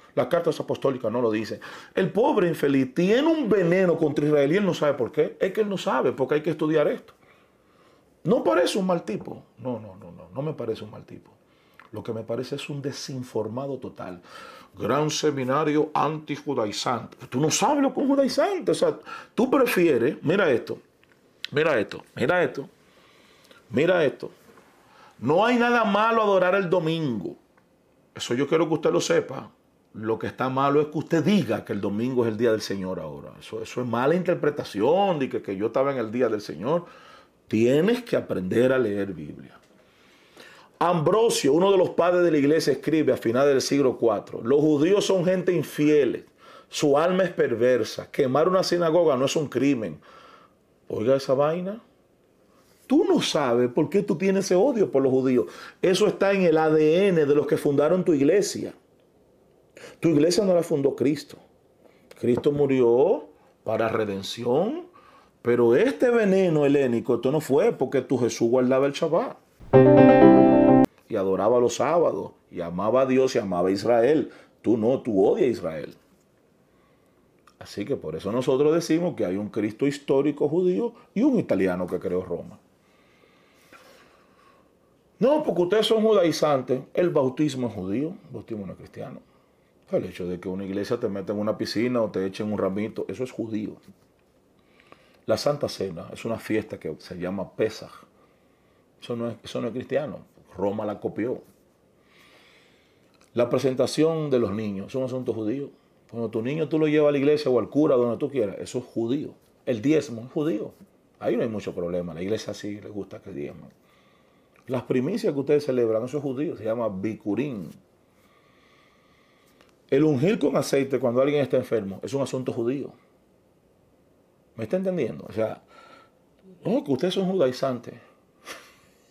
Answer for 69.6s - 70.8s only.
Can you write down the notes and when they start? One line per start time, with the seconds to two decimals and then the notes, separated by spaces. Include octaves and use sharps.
69.73 C3 C4
69.85 D4
69.97 C3 C4
70.09 C4
70.21 G3 E4
70.37 E4
70.44 G3
70.52 D4
70.68 C3 C4